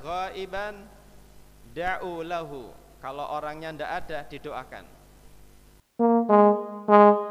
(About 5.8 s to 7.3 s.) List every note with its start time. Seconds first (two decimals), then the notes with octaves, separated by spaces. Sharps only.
6.00 A#3
6.29 G#3
6.89 G#3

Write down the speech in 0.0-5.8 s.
ghaiban da'u lahu kalau orangnya tidak ada didoakan